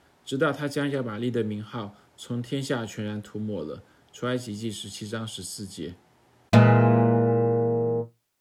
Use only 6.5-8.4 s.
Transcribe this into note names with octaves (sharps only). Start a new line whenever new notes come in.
A#2 E3 G#3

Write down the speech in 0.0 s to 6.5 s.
直到他将亚玛利的名号从天下全然涂抹了。出埃及记十七章十四节，